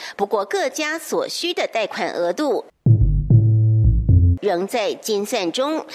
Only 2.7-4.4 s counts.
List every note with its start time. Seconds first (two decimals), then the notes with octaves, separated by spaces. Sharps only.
2.86 A2
3.01 G1
3.30 A2
3.84 A1
4.09 F2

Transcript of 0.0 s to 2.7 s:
不过，各家所需的贷款额度。